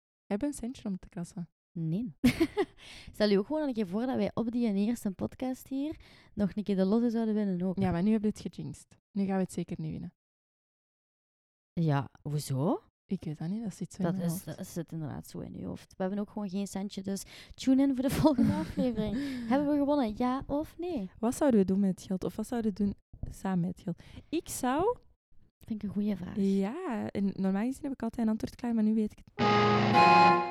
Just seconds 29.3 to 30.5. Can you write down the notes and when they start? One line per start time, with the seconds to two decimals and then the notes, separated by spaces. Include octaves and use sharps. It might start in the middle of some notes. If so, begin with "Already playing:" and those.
29.40 A#2 G#3 A#3 G#4
29.94 F3 F#3 B3 F4 G#5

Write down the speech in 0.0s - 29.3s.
Heb je een centje om te krassen? Nee. Stel je ook gewoon een keer voor dat wij op die eerste podcast hier nog een keer de lotte zouden winnen ook. Ja, maar nu heb je het gejinxed. Nu gaan we het zeker niet winnen. Ja, hoezo? Ik weet dat niet, dat zit zo Dat, in is, hoofd. dat zit inderdaad zo in je hoofd. We hebben ook gewoon geen centje, dus tune in voor de volgende aflevering. hebben we gewonnen, ja of nee? Wat zouden we doen met het geld? Of wat zouden we doen samen met het geld? Ik zou... Vind ik een goede vraag. Ja, en normaal gezien heb ik altijd een antwoord klaar, maar nu weet ik het